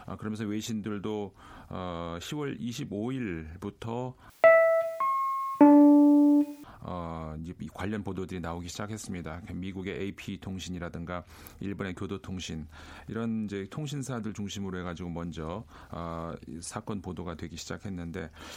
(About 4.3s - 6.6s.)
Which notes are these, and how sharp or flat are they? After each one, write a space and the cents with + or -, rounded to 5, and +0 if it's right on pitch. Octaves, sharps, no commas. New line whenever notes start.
E5 -5
C#6 -45
D4 -15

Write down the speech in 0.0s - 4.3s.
아, 그러면서 외신들도 어, 10월 25일부터